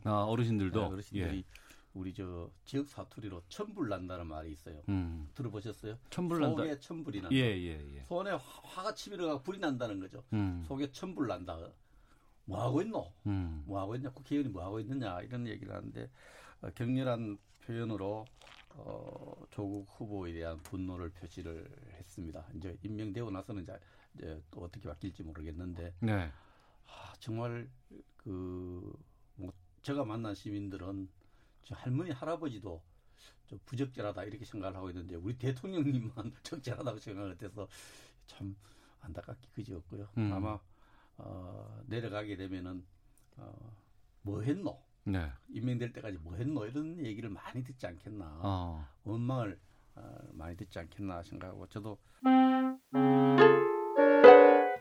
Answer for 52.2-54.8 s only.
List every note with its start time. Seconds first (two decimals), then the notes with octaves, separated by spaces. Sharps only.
52.23 C4
52.94 C#3 C4
53.38 F4 G#4 A4
53.97 D4 A#4 C#5
54.24 G#4 B4 C5 F#5